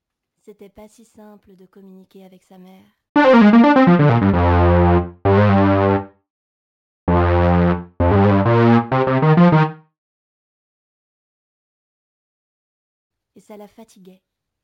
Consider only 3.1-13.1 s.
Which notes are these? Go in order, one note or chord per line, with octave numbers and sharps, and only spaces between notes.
D4
C4
A#3
G#3
A#3
D4
C4
F3
D3
A#2
G2
F2
G2
G#2
G2
F2
F2
G#2
G2
G#2
G2
A#2
C3
C3
D#3
F3
D#3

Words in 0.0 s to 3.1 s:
C'était pas si simple de communiquer avec sa mère,